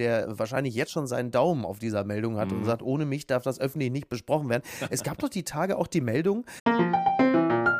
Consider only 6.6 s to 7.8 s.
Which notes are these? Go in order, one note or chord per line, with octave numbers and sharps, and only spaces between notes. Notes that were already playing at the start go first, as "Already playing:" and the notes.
A#3
F3
G5
G5
C4
E3
A#2
F6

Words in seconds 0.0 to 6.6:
der wahrscheinlich jetzt schon seinen Daumen auf dieser Meldung hat mhm. und sagt, ohne mich darf das öffentlich nicht besprochen werden. es gab doch die Tage auch die Meldung,